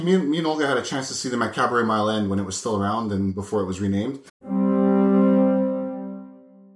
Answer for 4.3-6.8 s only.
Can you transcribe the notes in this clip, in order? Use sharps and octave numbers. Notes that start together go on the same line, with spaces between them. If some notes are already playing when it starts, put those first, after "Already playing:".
G3 C4